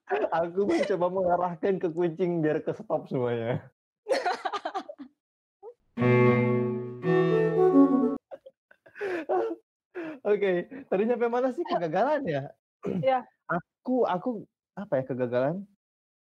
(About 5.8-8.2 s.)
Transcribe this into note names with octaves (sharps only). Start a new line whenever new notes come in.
B2 A3
E3 F#4
A4
F#4
C#4
B3
A4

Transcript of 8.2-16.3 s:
Oke, tadi nyampe mana sih kegagalan ya? Iya. Aku, aku apa ya kegagalan?